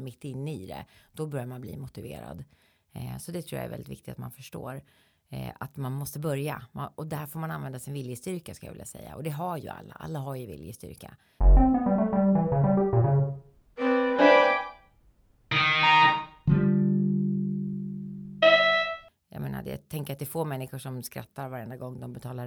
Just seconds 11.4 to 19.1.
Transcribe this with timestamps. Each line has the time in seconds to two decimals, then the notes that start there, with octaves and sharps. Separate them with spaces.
11.41 F#1
11.57 C4
11.74 B3
11.86 G3
11.98 A3
12.13 G3
12.35 E3
12.52 C#3
12.64 G3
12.77 G4
12.93 A#2
13.04 C#3
13.78 C4 B4 D5
14.19 D4 C5 E5 G5 G#5 B5 D6
15.52 D#3
15.83 A#5
16.47 D3 F3 G3
18.42 E5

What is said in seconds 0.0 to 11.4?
mitt inne i det. Då börjar man bli motiverad. Eh, så det tror jag är väldigt viktigt att man förstår eh, att man måste börja och där får man använda sin viljestyrka ska jag vilja säga och det har ju alla. Alla har ju viljestyrka.